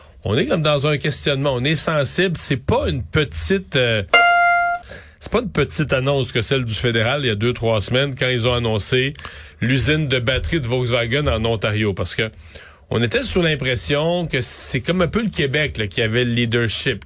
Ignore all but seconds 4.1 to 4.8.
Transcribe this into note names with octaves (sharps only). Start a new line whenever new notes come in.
F5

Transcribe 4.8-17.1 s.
c'est pas une petite annonce que celle du fédéral il y a deux trois semaines quand ils ont annoncé l'usine de batterie de Volkswagen en Ontario, parce que on était sous l'impression que c'est comme un peu le Québec qui avait le leadership,